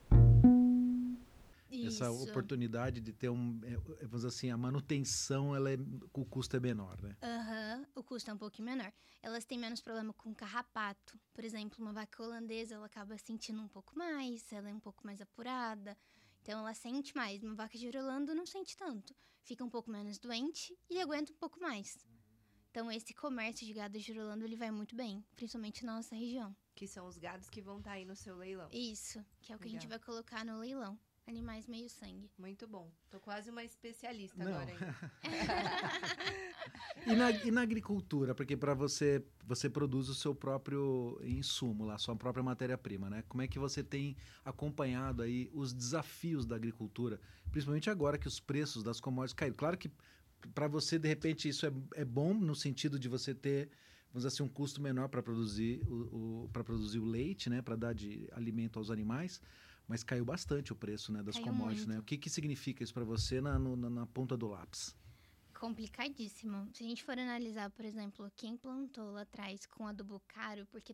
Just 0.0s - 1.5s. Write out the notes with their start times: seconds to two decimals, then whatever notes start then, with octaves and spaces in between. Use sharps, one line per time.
0.11 G#1 A#2
0.44 B3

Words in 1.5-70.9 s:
essa oportunidade de ter um, é, vamos dizer assim, a manutenção, ela é, o custo é menor, né? Aham, o custo é um pouquinho menor. Elas têm menos problema com carrapato. Por exemplo, uma vaca holandesa, ela acaba sentindo um pouco mais, ela é um pouco mais apurada. Então ela sente mais. Uma vaca girolando não sente tanto. Fica um pouco menos doente e aguenta um pouco mais. Então esse comércio de gado girolando, ele vai muito bem, principalmente na nossa região. Que são os gados que vão estar aí no seu leilão. Isso, que é o que a gente vai Legal. colocar no leilão. Animais meio sangue. Muito bom. Tô quase uma especialista Não. agora, hein? E na, e na agricultura, porque para você você produz o seu próprio insumo, lá, a sua própria matéria-prima, né? Como é que você tem acompanhado aí os desafios da agricultura, principalmente agora que os preços das commodities caíram? Claro que para você de repente isso é, é bom no sentido de você ter vamos dizer assim, um custo menor para produzir o, o para produzir o leite, né, para dar de alimento aos animais, mas caiu bastante o preço, né, das Caiu commodities, muito. né? O que que significa isso para você na, no- na, na ponta do lápis? Complicadíssimo. Se a gente for analisar, por exemplo, quem plantou lá atrás com adubo caro, porque